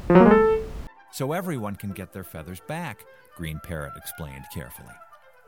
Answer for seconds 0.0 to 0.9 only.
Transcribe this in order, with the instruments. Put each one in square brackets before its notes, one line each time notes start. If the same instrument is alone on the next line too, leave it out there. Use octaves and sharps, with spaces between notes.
[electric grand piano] F3
F#3
A#3
G#3
A4